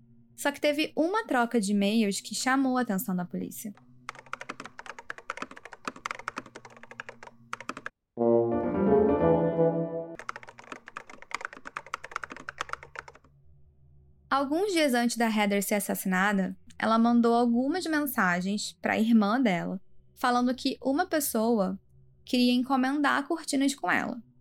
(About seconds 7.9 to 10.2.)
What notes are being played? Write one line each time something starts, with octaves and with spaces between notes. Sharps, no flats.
A#2
D4
F3
G3
C#3 A3
A3
D4
E3 D4
E3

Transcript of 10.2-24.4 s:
Alguns dias antes da Heather ser assassinada, ela mandou algumas mensagens para a irmã dela, falando que uma pessoa queria encomendar cortinas com ela.